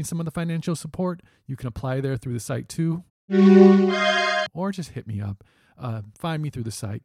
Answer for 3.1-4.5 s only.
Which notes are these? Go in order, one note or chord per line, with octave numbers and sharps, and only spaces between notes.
G3 F#4
D#5 F5 C6 G6 G#6 C7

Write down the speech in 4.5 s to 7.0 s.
or just hit me up uh, find me through the site,